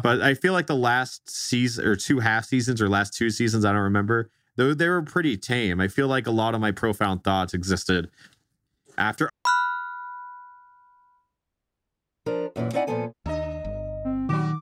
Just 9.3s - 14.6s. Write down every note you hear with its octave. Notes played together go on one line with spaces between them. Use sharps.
B5 F6 F#6
F3 D4 A#4
F#2 A#2 D3 E3
C4 D#4 E4 D5 F#5 G#5
A#2 D#3 F3 B3 A4 G#5
D#2 D4 D#5
G1
C4
A#2 D#3 F#3 G3 F#4 D6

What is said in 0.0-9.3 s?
But I feel like the last season or two half seasons or last two seasons, I don't remember, though they were pretty tame. I feel like a lot of my profound thoughts existed after.